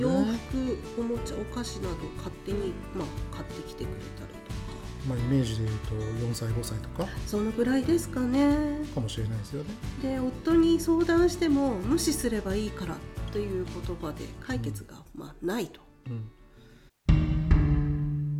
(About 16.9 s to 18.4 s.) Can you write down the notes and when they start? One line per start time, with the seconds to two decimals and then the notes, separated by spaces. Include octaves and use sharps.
17.09 D#3
17.51 D3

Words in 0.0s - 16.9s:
洋服おもちゃお菓子など勝手に、まあ、買ってきてくれたり まあイメージで言うと4歳5歳とかそのぐらいですかね。かもしれないですよね。で夫に相談しても無視すればいいからという言葉で解決が、まあ、ないと、うん、